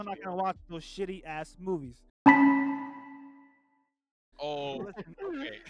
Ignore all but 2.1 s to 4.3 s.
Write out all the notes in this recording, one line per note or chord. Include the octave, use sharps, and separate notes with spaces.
C#4 A5 B5 B6